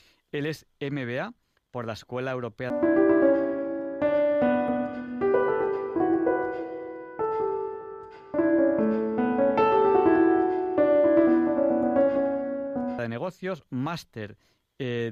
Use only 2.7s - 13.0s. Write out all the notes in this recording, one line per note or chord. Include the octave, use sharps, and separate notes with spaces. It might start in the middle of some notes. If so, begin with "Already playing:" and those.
Already playing: B3 D4
E4
G4
E4
C#4
D4
B3
B3
G4
B4
A4
G4
E4
F#4
F#4
B4
A4
G4
D4
E4
C#4
A3
B3
C#4
A4
G4
G4
F#4
E4
F#4
D4
E4
E4
B3
D4
C#4
B3
B3
C#4
C#4
B3